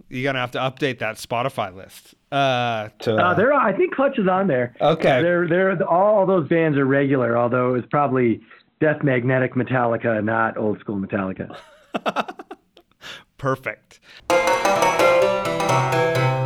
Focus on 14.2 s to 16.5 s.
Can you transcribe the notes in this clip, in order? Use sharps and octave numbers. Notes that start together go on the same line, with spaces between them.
F3 A#3
F#3
A#3
G3
E3
F#3
F3 G3
G3
E3
G3
C3 F#3
E3
C3